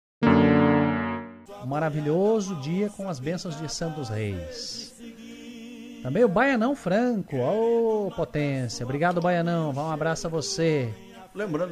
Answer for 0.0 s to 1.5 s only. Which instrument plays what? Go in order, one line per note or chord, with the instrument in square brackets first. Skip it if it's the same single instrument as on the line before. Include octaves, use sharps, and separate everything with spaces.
[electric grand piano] F#2 A#3 [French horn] D3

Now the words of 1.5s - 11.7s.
Um maravilhoso dia com as bênçãos de Santos Reis. Também o Baianão Franco. Ô, potência. Obrigado, Baianão. Um abraço a você. Lembrando